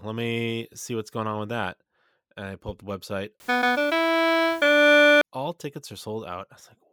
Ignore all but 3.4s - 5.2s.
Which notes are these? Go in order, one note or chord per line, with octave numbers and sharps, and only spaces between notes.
B3
B3
D4
E4
D4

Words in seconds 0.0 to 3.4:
Let me see what's going on with that. And I pull up the website.